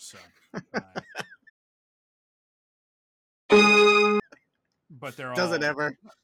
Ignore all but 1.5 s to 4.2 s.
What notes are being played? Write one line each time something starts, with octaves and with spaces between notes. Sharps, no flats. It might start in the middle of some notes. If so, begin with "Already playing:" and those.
G#3 D#6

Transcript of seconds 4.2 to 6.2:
but they're all Does it ever?